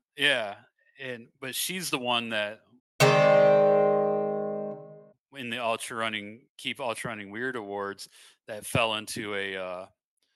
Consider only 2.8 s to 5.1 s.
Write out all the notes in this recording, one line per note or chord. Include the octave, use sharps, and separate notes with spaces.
D#3 G#3 C4 D5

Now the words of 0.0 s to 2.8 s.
yeah, and but she's the one that